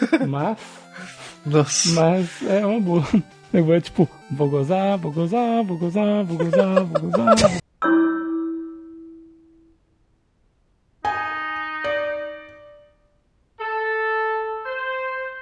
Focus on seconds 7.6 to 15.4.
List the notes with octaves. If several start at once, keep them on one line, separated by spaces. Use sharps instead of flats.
E4 C#5 D6 E6
D#4 G#5
D5
A4
C5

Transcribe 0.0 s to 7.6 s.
Mas, Nossa. mas é uma boa. Nego Ban é tipo, vou gozar, vou gozar, vou gozar, vou gozar, vou gozar, vou